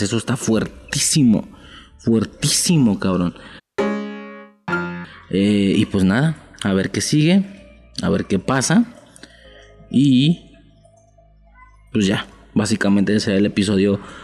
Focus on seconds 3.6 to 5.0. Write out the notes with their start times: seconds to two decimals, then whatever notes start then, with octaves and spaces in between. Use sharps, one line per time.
3.78 G#3 C#4
4.68 F2 F3 F6